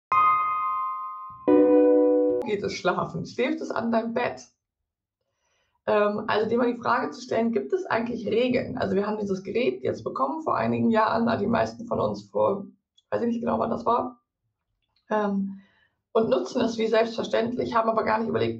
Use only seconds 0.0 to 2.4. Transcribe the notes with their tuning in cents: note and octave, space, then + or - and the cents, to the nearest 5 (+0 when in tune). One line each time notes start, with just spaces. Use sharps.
C6 +0 D#6 +0
D4 +35 F#4 +0 B4 +0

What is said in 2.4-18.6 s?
geht es schlafen? Schläft es an deinem Bett? Ähm, also dir mal die Frage zu stellen, gibt es eigentlich Regeln? Also wir haben dieses Gerät jetzt bekommen vor einigen Jahren, die meisten von uns vor, weiß ich nicht genau, wann das war, ähm, und nutzen es wie selbstverständlich, haben aber gar nicht überlegt,